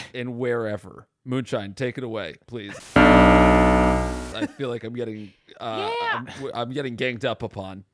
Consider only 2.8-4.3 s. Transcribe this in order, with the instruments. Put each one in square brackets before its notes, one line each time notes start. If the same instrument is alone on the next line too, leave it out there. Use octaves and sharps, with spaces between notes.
[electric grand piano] B1 D4 F6